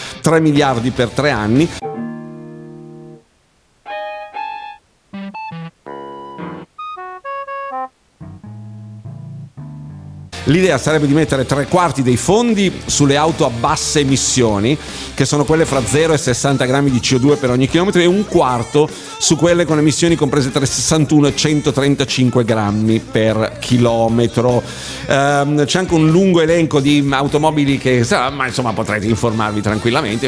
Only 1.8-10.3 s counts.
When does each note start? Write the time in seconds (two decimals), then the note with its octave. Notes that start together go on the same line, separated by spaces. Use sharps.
1.82 D#3 A4 G5
1.94 D#3 A#3 F4
3.86 D#5 G#5
4.33 G#5 A5
5.14 G3
5.35 A5
5.52 E3
5.87 C#2 B5
6.38 E2 G2 D#3 F3
6.79 D#6
6.97 F#4
7.25 C#5
7.48 C#5
7.71 C4
8.21 G1 F#2 D#3
8.44 A2 G#3
9.05 A2 C#3 E3 G3
9.57 D2 D3 A3 B3
9.89 F#1 F#2 D3 G3